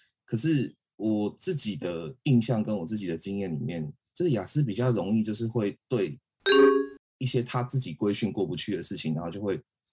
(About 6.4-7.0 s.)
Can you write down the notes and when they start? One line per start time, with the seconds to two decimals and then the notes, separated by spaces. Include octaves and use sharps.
6.46 G4
6.49 G#4
6.52 C#4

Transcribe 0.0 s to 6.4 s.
可是我自己的印象跟我自己的经验里面，就是雅思比较容易，就是会对。